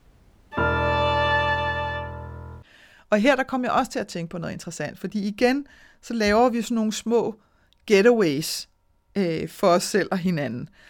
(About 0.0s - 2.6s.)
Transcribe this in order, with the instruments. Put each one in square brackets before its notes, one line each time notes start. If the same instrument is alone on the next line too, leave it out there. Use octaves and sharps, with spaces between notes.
[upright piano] E1 F6 [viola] D5 A5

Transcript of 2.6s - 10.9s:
Og her der kom jeg også til at tænke på noget interessant, fordi igen, så laver vi sådan nogle små getaways øh, for os selv og hinanden.